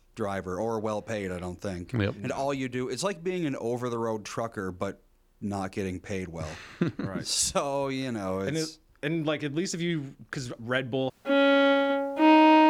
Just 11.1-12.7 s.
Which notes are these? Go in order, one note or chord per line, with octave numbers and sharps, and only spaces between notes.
C#4
D#4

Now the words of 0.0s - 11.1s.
driver or well paid. I don't think. Yep. And all you do, it's like being an over the road trucker, but not getting paid well. right. so you know, And it's it, and like at least if you because Red Bull